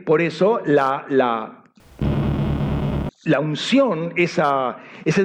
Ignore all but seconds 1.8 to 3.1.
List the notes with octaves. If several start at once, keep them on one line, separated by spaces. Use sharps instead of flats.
D1 C#2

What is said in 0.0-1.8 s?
por eso la